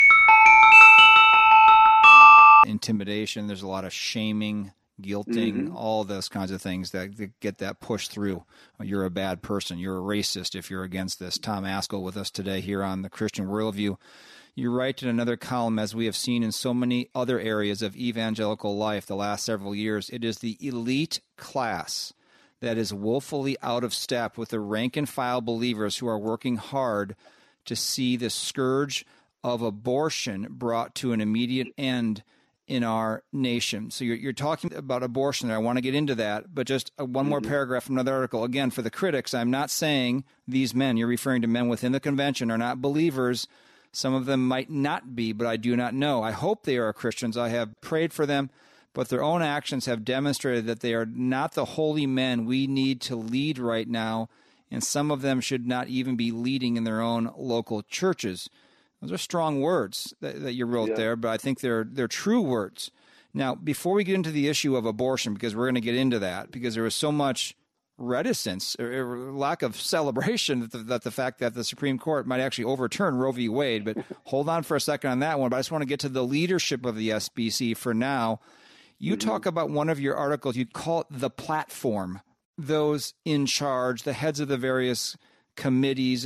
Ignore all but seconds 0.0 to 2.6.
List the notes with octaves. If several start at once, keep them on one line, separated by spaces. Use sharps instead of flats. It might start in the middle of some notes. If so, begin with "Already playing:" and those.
Already playing: C#7
E6
A5
A5 D7
E6
E7
E6
E6 F#7
E6
A5
A5
E6
E6
D6 E7
A5
A5